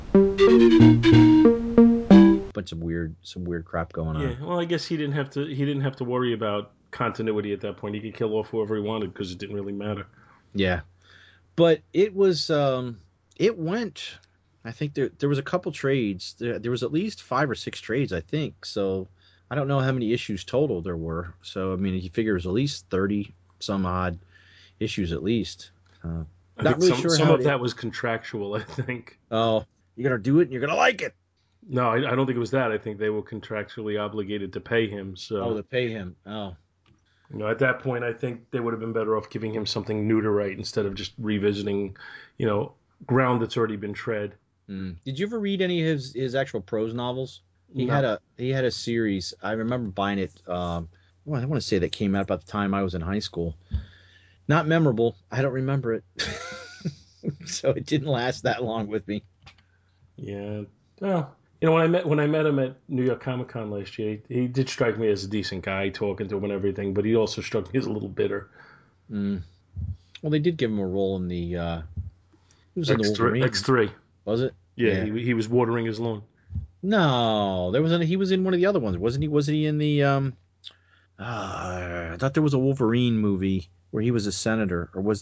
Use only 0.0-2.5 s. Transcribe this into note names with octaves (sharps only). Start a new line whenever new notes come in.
G3
G4
A#3 F#4
F4
E4
A#2 D#4
E4
A#2 D#4
A#3
A#3
G3 E4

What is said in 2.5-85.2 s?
bunch of weird, some weird crap going on. Yeah. Well, I guess he didn't have to. He didn't have to worry about continuity at that point. He could kill off whoever he wanted because it didn't really matter. Yeah, but it was, um, it went. I think there there was a couple trades. There, there was at least five or six trades, I think. So I don't know how many issues total there were. So I mean, you figure it was at least thirty some odd issues at least. Uh, Not really some, sure some of that was contractual. I think. oh, you're gonna do it, and you're gonna like it. No, I, I don't think it was that. I think they were contractually obligated to pay him. So Oh, to pay him. Oh, You know, at that point, I think they would have been better off giving him something new to write instead of just revisiting, you know, ground that's already been tread. Mm. Did you ever read any of his his actual prose novels? He No. had a he had a series. I remember buying it. Um, well, I want to say that came out about the time I was in high school. Not memorable. I don't remember it. so it didn't last that long with me. Yeah. Well, you know, when I met when I met him at New York Comic Con last year, he, he did strike me as a decent guy, talking to him and everything. But he also struck me as a little bitter. Mm. Well, they did give him a role in the. Uh, he was in the X three, Wolverine. X three. Was it? Yeah, Yeah. He, he was watering his lawn. No, there was an, he was in one of the other ones, wasn't he? Wasn't he in the? Um, uh, I thought there was a Wolverine movie where he was a senator, or was